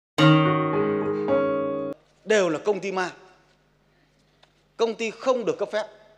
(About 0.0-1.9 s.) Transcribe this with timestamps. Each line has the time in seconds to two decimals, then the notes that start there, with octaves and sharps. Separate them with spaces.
0.18 D#3 C#4
0.45 F#4
0.73 G#3
1.01 G#3
1.28 C#4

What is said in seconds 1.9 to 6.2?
đều là công ty ma. Công ty không được cấp phép.